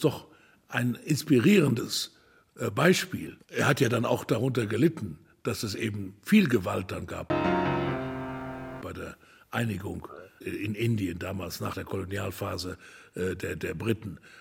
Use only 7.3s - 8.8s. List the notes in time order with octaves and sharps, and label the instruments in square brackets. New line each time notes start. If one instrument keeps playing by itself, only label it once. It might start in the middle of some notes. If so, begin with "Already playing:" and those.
Already playing: [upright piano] C#2 F#2 C#3 D#4 F4
F#3 F4
C#2
C3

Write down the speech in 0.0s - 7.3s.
doch ein inspirierendes äh, Beispiel. Er hat ja dann auch darunter gelitten, dass es eben viel Gewalt dann gab